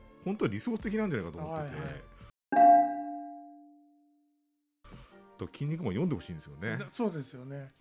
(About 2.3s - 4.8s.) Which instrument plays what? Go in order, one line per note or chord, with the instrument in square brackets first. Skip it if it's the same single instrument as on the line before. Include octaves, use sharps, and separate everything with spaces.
[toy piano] D4 F5